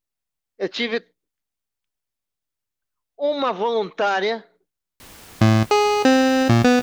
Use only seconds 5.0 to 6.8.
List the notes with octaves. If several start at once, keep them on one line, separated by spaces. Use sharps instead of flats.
A2
G#4
C4
A#2
B3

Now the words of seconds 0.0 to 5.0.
Eu tive uma voluntária.